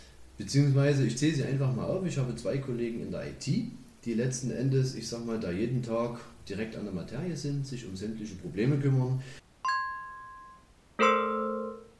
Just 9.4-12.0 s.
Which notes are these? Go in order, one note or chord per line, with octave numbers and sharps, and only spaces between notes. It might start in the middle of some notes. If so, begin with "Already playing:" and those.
C6 G#6
A3 A4 A#4 C5 C6 E6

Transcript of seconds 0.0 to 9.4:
beziehungsweise ich zähle sie einfach mal auf. Ich habe zwei Kollegen in der IT, die letzten Endes, ich sag mal, da jeden Tag direkt an der Materie sind, sich um sämtliche Probleme kümmern.